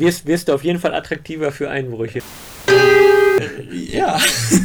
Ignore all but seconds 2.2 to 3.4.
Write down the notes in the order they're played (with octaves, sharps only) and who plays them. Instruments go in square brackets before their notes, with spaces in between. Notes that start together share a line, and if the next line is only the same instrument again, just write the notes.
[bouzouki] G4 G#4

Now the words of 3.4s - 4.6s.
Äh, ja.